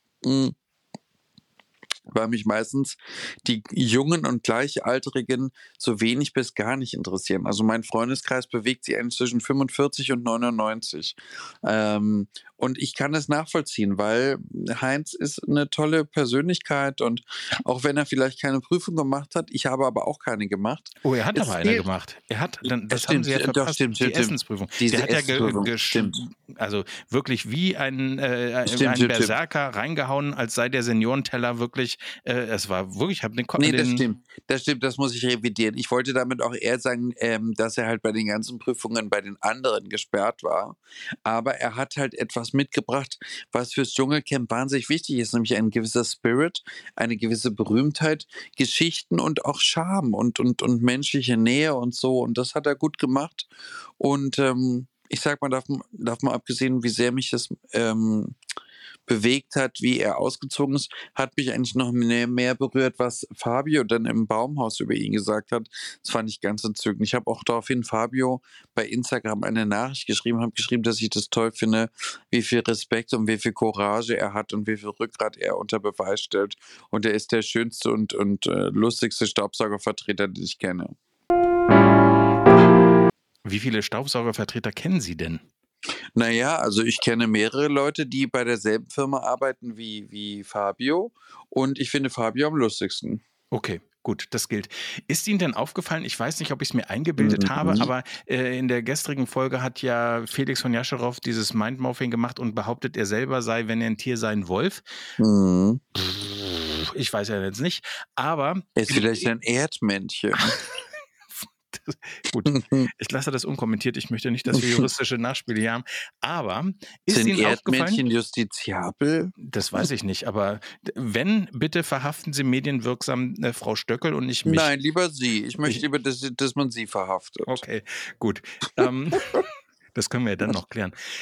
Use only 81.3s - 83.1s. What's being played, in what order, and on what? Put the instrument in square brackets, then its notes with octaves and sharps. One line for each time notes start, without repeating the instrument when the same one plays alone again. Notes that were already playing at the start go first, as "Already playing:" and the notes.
Already playing: [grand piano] F4
[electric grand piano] A2 G3 C#4 E4
[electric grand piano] A#2 F3 A#3 E4 [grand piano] G4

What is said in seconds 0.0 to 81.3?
Mm weil mich meistens die Jungen und Gleichaltrigen so wenig bis gar nicht interessieren. Also mein Freundeskreis bewegt sich eigentlich zwischen 45 und 99. Ähm, und ich kann es nachvollziehen, weil Heinz ist eine tolle Persönlichkeit und auch wenn er vielleicht keine Prüfung gemacht hat, ich habe aber auch keine gemacht. Oh, er hat aber eine gemacht. Er hat, dann, das stimmt, haben Sie ja verpasst, doch, stimmt, die stimmt. Essensprüfung. Diese Der hat ja Essensprüfung, ge, ge, stimmt. also wirklich wie ein, äh, Stimmt, ein Berserker reingehauen, als sei der Seniorenteller wirklich, äh, es war wirklich, ich habe den, Ko- Nee, das stimmt. Das stimmt, das muss ich revidieren. Ich wollte damit auch eher sagen, ähm, dass er halt bei den ganzen Prüfungen bei den anderen gesperrt war. Aber er hat halt etwas mitgebracht, was fürs Dschungelcamp wahnsinnig wichtig ist, nämlich ein gewisser Spirit, eine gewisse Berühmtheit, Geschichten und auch Charme und, und, und menschliche Nähe und so. Und das hat er gut gemacht. Und ähm, ich sag mal, davon, davon abgesehen, wie sehr mich das ähm, bewegt hat, wie er ausgezogen ist, hat mich eigentlich noch mehr, berührt, was Fabio dann im Baumhaus über ihn gesagt hat. Das fand ich ganz entzückend. Ich habe auch daraufhin Fabio bei Instagram eine Nachricht geschrieben, habe geschrieben, dass ich das toll finde, wie viel Respekt und wie viel Courage er hat und wie viel Rückgrat er unter Beweis stellt. Und er ist der schönste und, und äh, lustigste Staubsaugervertreter, den ich kenne.